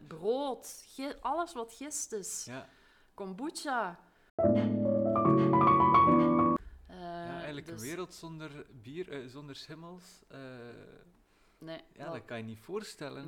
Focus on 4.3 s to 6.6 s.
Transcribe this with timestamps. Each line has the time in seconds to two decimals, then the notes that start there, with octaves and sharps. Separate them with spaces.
4.39 E5
4.43 A2 G#3 B3 D4 D5
4.85 C#5
4.95 D5
5.05 E5
5.16 D6
5.25 C#3 F#3 A3 E4 C#6
5.53 B5
5.61 D6
5.67 C#6
5.80 B5
5.94 C#6
6.07 E3 B3 D4
6.39 C#6